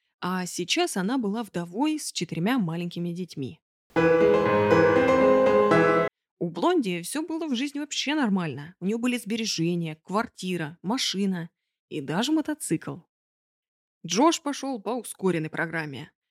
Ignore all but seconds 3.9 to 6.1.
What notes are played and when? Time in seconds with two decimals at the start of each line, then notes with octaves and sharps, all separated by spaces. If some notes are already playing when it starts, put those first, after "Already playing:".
3.96 E3 B4
4.20 G#3
4.34 C5
4.45 G#2
4.71 E3 B4
4.96 C4
5.08 C5
5.21 G#3
5.46 G#3 C5
5.71 E3 E5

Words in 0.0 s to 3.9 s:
а сейчас она была вдовой с четырьмя маленькими детьми.